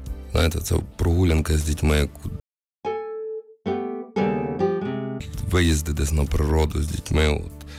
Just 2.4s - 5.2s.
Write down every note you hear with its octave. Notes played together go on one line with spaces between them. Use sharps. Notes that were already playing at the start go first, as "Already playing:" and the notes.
A4 G#5
A3 B3 G4
D#2 C#3 G3 B3 G#4 A4
F3 G4
C3 G#3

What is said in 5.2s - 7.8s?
виїзди десь на природу з дітьми.